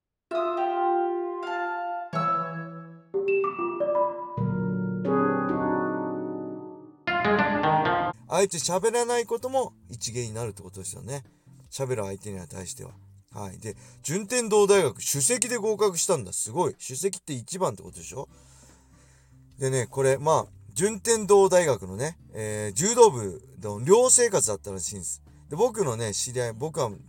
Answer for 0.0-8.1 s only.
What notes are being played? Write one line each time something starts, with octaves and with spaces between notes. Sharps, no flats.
F4 E5 D#6
G4
F5 A5
E3 C#5 E6
G4
E7
D6
F4
D5
B5
A#2 D3 F#3 A#4
C4 D4 G4 G#4 B4 C#5
D4 D#4 F#4
F4
G#3
D4
D#3
F3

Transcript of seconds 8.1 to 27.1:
あえて喋らないことも一芸になるってことですよね。喋る相手には対しては。はい。で、順天堂大学、首席で合格したんだ。すごい。首席って一番ってことでしょ？でね、これ、まあ、順天堂大学のね、えー、柔道部の寮生活だったらしいんです。で、僕のね、知り合い、僕は